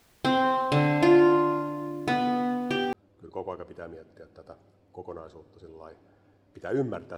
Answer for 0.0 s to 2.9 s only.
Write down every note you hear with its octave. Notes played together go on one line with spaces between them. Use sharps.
C4
D3
F4
B3
G4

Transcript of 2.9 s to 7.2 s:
kyllä koko ajan pitää miettiä tätä kokonaisuutta sillä pitää ymmärtää